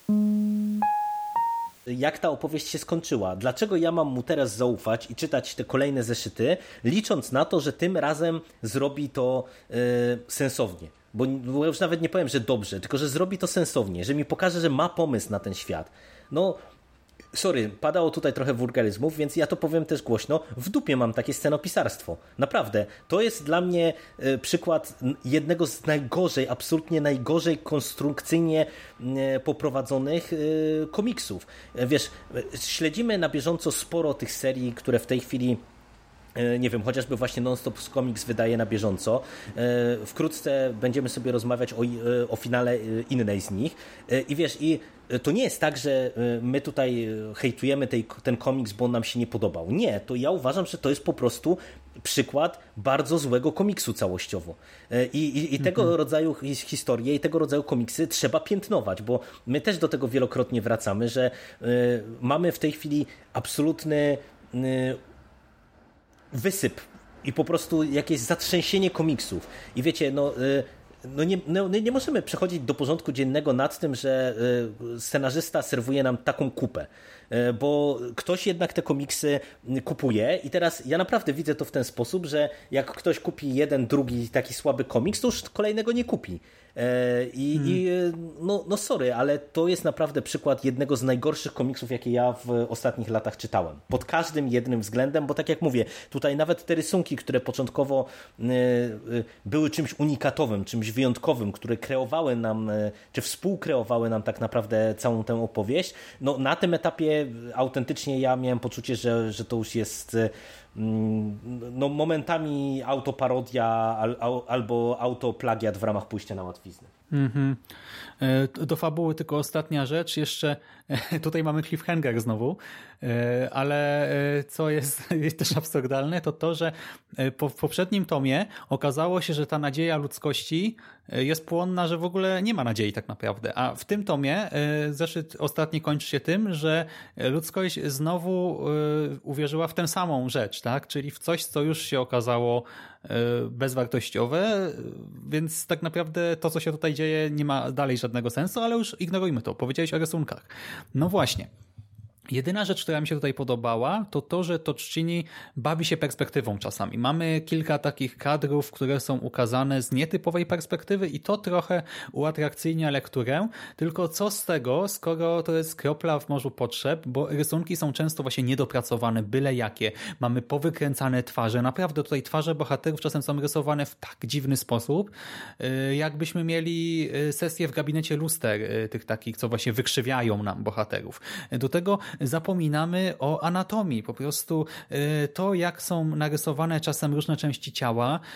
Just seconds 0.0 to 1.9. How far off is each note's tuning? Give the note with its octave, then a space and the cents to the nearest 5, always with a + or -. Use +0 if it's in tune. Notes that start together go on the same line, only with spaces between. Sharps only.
G#3 +20
G#5 +10
A#5 -10